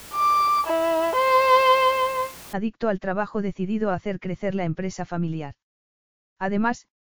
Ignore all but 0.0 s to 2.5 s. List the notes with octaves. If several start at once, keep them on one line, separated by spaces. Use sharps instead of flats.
D6
E4
C5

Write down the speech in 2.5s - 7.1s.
adicto al trabajo decidido a hacer crecer la empresa familiar. Además,